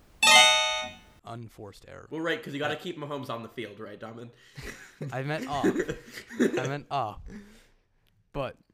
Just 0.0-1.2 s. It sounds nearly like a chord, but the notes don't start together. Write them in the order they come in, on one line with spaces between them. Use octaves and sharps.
A5 D#5 C6 F#5